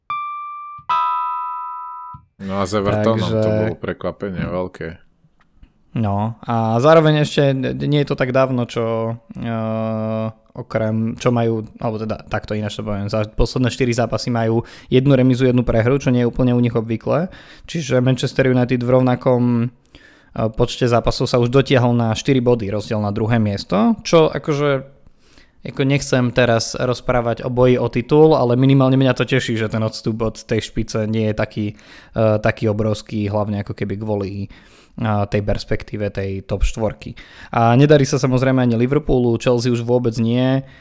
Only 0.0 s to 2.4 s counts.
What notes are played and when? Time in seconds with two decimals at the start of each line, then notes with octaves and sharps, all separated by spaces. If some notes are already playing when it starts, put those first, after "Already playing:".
0.10 D6
0.89 B5 D#6 E6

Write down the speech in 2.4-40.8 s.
No a s Evertonom Takže... to bolo prekvapenie veľké. No a zároveň ešte nie je to tak dávno, čo uh, okrem, čo majú, alebo teda takto ináč to poviem, za posledné 4 zápasy majú jednu remizu, jednu prehru, čo nie je úplne u nich obvyklé. Čiže Manchester United v rovnakom uh, počte zápasov sa už dotiahol na 4 body, rozdiel na druhé miesto, čo akože ako nechcem teraz rozprávať o boji o titul, ale minimálne mňa to teší, že ten odstup od tej špice nie je taký, uh, taký obrovský, hlavne ako keby kvôli uh, tej perspektíve tej top štvorky. A nedarí sa samozrejme ani Liverpoolu, Chelsea už vôbec nie